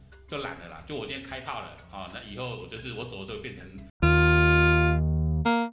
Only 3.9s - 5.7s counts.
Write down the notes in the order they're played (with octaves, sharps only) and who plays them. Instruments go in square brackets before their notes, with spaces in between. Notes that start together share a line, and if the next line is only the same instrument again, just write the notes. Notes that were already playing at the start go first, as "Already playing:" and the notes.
[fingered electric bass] D#2 [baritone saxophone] F4
[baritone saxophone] A#3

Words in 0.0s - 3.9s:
就懒了啦，就我今天开炮了，好，那以后我就是我走了之后变成